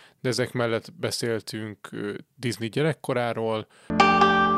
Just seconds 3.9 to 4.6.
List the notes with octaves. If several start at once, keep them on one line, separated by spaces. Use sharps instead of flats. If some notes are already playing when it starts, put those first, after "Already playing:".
Already playing: F2 A3 D4
G4
G4